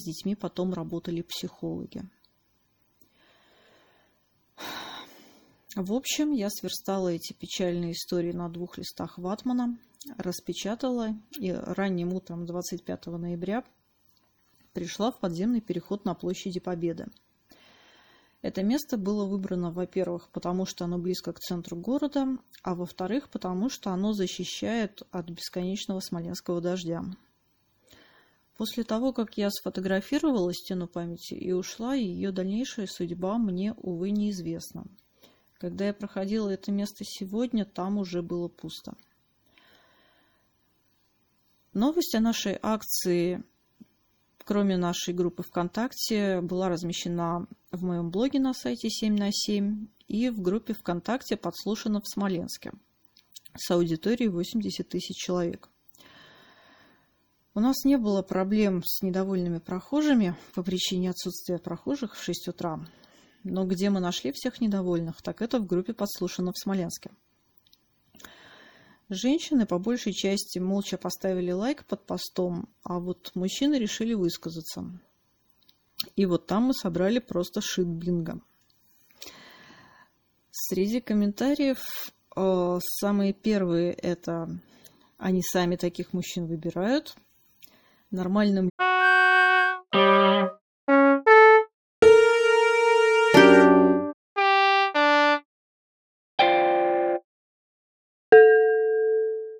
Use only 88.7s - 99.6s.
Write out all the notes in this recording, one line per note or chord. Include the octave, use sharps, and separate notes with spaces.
F#4
G6
G3 C#5 D#5
C#4
A4
A4 A#4
F#2 D4 G4
G4
D4
F4 C5 D5 G5
A4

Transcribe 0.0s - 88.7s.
с детьми потом работали психологи. В общем, я сверстала эти печальные истории на двух листах ватмана, распечатала и ранним утром 25 ноября пришла в подземный переход на площади Победы– это место было выбрано, во-первых, потому что оно близко к центру города, а во-вторых, потому что оно защищает от бесконечного смоленского дождя. После того, как я сфотографировала стену памяти и ушла, ее дальнейшая судьба мне, увы, неизвестна. Когда я проходила это место сегодня, там уже было пусто. Новость о нашей акции кроме нашей группы ВКонтакте, была размещена в моем блоге на сайте 7 на 7 и в группе ВКонтакте «Подслушано в Смоленске» с аудиторией 80 тысяч человек. У нас не было проблем с недовольными прохожими по причине отсутствия прохожих в 6 утра. Но где мы нашли всех недовольных, так это в группе «Подслушано в Смоленске». Женщины по большей части молча поставили лайк под постом, а вот мужчины решили высказаться. И вот там мы собрали просто шит-бинго. Среди комментариев э, самые первые это они сами таких мужчин выбирают. Нормальным